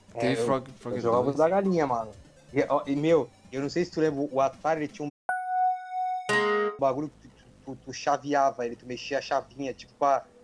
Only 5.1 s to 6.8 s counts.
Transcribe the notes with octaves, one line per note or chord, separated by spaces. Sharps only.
F#5
G#3 A#3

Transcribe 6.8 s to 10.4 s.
bagulho que tu, tu- tu chaveava ele, tu mexia a chavinha, tipo a,